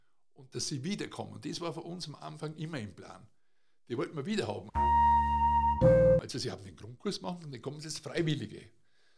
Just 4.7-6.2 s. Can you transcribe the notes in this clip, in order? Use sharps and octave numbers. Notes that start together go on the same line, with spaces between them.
D2 A#5
A#1 D#3 C5